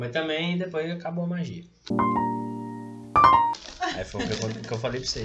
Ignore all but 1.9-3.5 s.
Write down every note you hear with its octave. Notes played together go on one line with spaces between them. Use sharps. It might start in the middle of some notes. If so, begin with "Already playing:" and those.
Already playing: A#2 G3 D4
C6
A#5
D6
C6
A#5